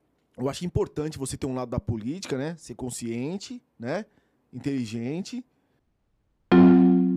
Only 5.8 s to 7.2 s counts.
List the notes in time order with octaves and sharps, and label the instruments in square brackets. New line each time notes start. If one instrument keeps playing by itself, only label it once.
[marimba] F#3 C4 F4